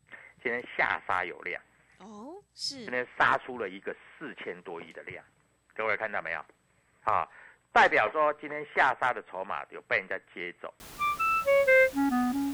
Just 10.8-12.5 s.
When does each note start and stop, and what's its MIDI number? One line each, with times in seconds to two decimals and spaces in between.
11.00 11.12 86
11.20 11.40 88
11.46 11.62 73
11.67 11.84 72
11.96 12.08 61
12.11 12.32 59
12.33 12.51 61